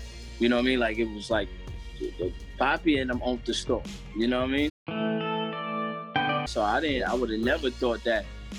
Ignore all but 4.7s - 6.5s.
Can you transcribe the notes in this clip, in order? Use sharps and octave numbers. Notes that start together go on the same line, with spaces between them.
E3 A3
A4
D5
D3 B3 G5
D5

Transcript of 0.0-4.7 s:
you know what I mean? Like it was like the Poppy and them owned the store. You know what I mean?